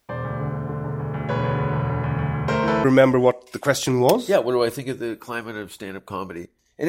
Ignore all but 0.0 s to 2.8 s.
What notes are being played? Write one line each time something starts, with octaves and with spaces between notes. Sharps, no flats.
E1 C5 D5
D2
D3
D2
D3
E1
D2
D2
E1 B4 C#5
D2
D3
E1
D2
D2
D2
D2
A3 A#4 C5
E3 A4 B4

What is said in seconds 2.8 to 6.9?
remember what the question was? Yeah, what do I think of the climate of stand-up comedy? And